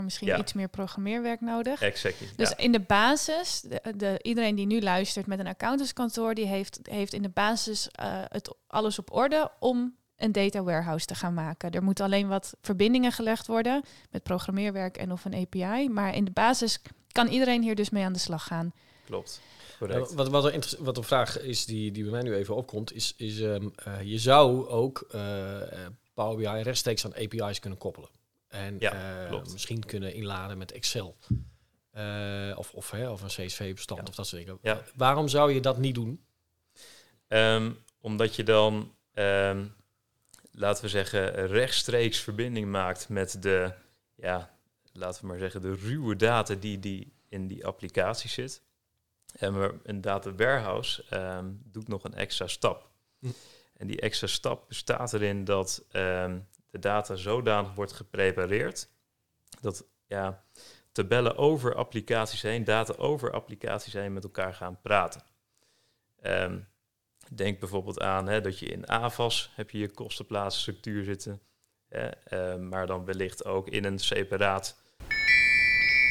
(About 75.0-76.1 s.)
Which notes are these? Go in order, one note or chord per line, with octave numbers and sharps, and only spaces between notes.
A6 C#7
B6 D7
C#7
D7